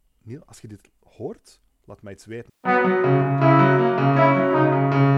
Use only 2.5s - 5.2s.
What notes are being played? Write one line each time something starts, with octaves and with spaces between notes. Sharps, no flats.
F#3 B3
F#3
C#3
C#3
C#3 E4
F#3
A#3
C#3
C#4 E4
F#3
C#3 D#4
C#3
C#3